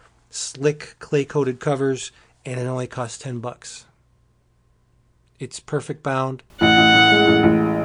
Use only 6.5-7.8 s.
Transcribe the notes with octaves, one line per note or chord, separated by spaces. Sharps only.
A1 F#5
A1
A2
G#3
A1
A1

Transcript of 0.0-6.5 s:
slick clay coated covers, and it only costs 10 bucks. It's perfect bound.